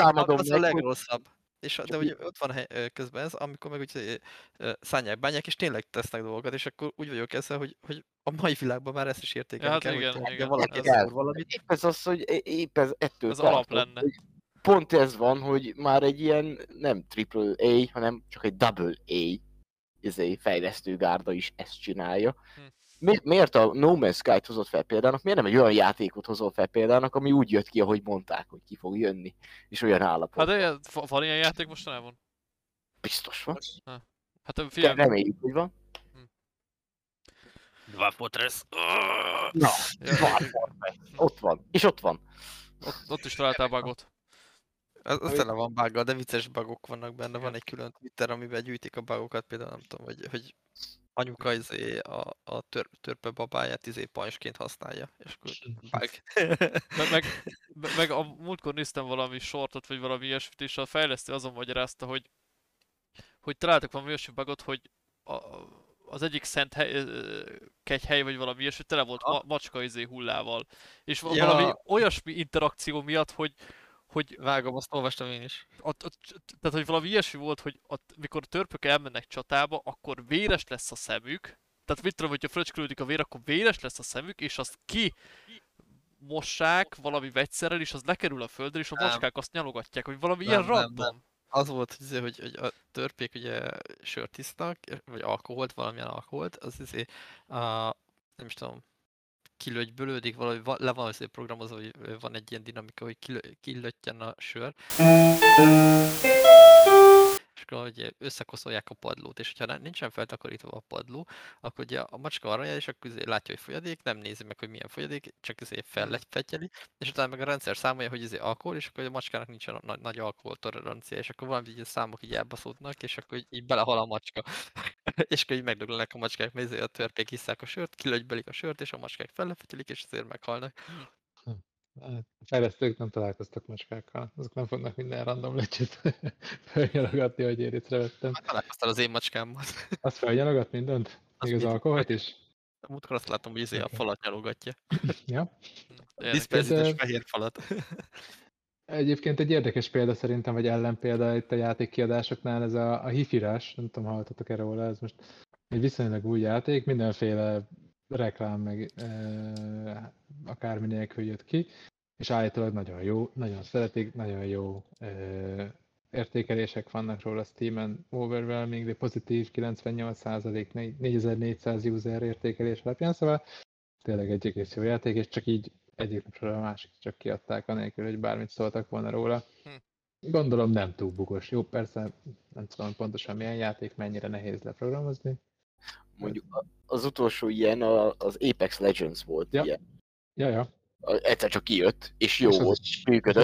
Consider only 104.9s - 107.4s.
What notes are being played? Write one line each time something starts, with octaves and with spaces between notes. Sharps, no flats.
E3
A5
D#3
C5
E5
G4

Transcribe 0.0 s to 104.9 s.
támadom az a legrosszabb. És, de ugye ott van hely, közben ez, amikor meg úgy ö, szányák, bányák, és tényleg tesznek dolgokat, és akkor úgy vagyok ezzel, hogy, hogy a mai világban már ezt is értékelni Ja, hát kell, igen, hogy igen, valaki ez- valamit. épp ez az, hogy épp ez ettől Ez alap tartok, lenne. hogy Pont ez van, hogy már egy ilyen nem triple A, hanem csak egy double A izé, fejlesztő gárda is ezt csinálja. Hm. Mi, miért a No Man's Sky-t hozott fel példának, miért nem egy olyan játékot hozol fel példának, ami úgy jött ki, ahogy mondták, hogy ki fog jönni, és olyan állapot. Hát de ilyen- va- van ilyen játék mostanában? Biztos van. Hát Figyelj, figyelj, reméljük, hogy van. Dwarf Fortress. Na, Ja, van, ott van. És ott van. ott, ott is találtál bugot. Az, az tele van buggal, de vicces bugok vannak benne. Van egy külön Twitter, amiben gyűjtik a bugokat, például nem tudom, hogy, hogy anyuka izé a, a tör, törpe babáját izé pajsként használja, és akkor bug. Meg, meg, me- meg a múltkor néztem valami sortot, vagy valami ilyesmit, és a fejlesztő azon magyarázta, hogy, hogy találtak valami olyasmi bugot, hogy a, az egyik szent hely, kegyhely, vagy valami ilyesmi, tele volt ma, macska izé hullával. És Ja. valami olyasmi interakció miatt, hogy, hogy Vágom, azt olvastam én is. ott, ott, tehát, hogy valami ilyesmi volt, hogy ott, mikor törpök elmennek csatába, akkor véres lesz a szemük. Tehát mit tudom, hogyha fröcskülődik a vér, akkor véres lesz a szemük, és azt ki mossák valami vegyszerrel, és az lekerül a földre, és a Nem. macskák azt nyalogatják, hogy valami Nem, ilyen nem, random. Az volt, hogy, izé, hogy, hogy a törpék ugye sört isznak, vagy alkoholt, valamilyen alkoholt, az izé, a, nem is tudom, kilögybölődik, valahogy va- le van azért programozva, hogy van egy ilyen dinamika, hogy kilö- kilöttyen a sör,